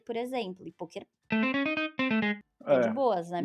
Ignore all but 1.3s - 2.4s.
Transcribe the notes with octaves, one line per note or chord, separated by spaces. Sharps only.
A3
C4
C#4
D#4
D#4
C4
A3
G#3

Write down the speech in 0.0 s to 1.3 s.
por exemplo. E pôquer